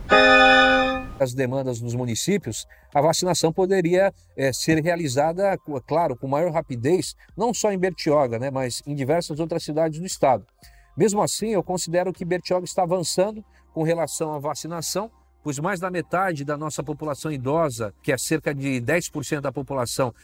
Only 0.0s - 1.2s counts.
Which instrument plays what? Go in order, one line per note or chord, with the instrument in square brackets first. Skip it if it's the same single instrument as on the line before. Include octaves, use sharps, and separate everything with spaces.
[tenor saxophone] C4 [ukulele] G#4 D#5 [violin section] G5 D#6 A6 [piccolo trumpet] F#6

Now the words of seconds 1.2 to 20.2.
as demandas nos municípios, a vacinação poderia é, ser realizada, claro, com maior rapidez, não só em Bertioga, né, mas em diversas outras cidades do estado. Mesmo assim, eu considero que Bertioga está avançando com relação à vacinação pois mais da metade da nossa população idosa, que é cerca de 10% da população